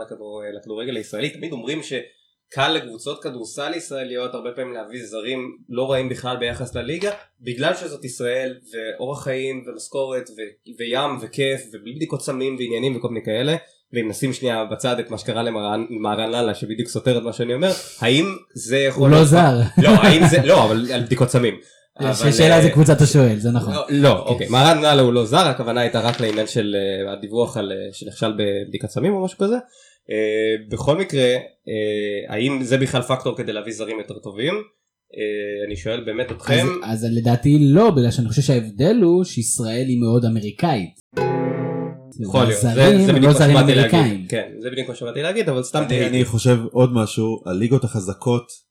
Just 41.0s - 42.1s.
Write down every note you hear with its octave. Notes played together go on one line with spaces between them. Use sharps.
C3 E3 F#4 G#4 A4 B4 G#5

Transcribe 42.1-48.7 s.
יכול להיות, זה- והזרים זה הם בדיוק לא מה זרים שבאתי להגיד. כן, זה בדיוק מה שבאתי להגיד, אבל סתם אני, תהיתי. אני חושב עוד משהו, הליגות החזקות